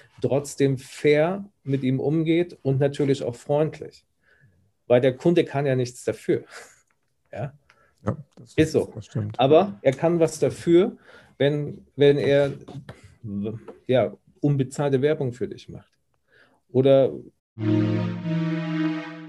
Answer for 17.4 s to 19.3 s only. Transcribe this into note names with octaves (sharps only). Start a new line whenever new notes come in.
A2 F3 D#4
E3 D#4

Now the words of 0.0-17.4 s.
trotzdem fair mit ihm umgeht und natürlich auch freundlich. Weil der Kunde kann ja nichts dafür. Ja, ja das ist so. Das Aber er kann was dafür, wenn, wenn er ja, unbezahlte Werbung für dich macht. Oder